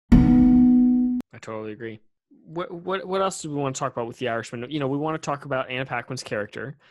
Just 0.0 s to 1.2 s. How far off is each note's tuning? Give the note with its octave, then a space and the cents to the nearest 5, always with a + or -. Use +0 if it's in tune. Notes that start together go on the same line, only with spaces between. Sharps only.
B3 +10 D#4 -15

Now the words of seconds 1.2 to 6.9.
I totally agree. What what what else do we want to talk about with the Irishman? You know, we want to talk about Anna Paquin's character.